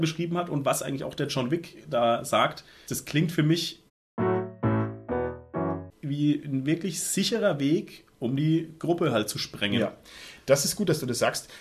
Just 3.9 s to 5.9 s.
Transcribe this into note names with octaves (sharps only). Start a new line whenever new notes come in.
A2 F#3 A3 F#4
A1 A2 A3
E2 B2 B3
F#2 E3 C#4 F#4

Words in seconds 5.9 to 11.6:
wie ein wirklich sicherer Weg, um die Gruppe halt zu sprengen. Ja. Das ist gut, dass du das sagst.